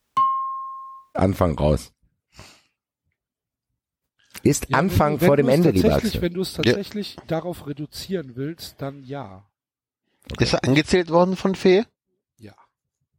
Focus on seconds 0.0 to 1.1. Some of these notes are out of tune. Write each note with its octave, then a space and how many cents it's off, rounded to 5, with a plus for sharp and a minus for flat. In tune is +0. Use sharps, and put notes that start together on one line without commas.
C6 +35